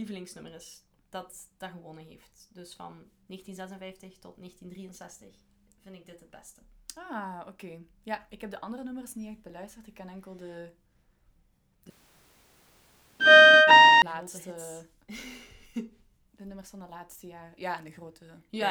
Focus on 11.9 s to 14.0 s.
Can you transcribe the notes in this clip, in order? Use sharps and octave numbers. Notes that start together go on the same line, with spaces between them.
D#5 G6
A#5